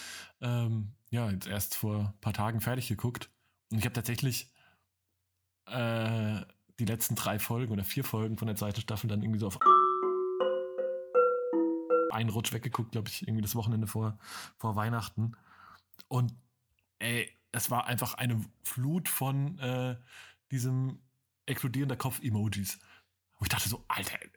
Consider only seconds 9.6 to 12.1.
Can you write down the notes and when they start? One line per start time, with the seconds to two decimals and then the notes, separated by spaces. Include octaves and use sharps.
9.61 E6
9.66 F#4 D6
10.03 F#4
10.40 C5 C6
10.78 C5
11.15 B4
11.53 E4
11.90 B4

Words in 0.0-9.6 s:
ähm, ja, jetzt erst vor ein paar Tagen fertig geguckt. Und ich habe tatsächlich äh, die letzten drei Folgen oder vier Folgen von der zweiten Staffel dann irgendwie so auf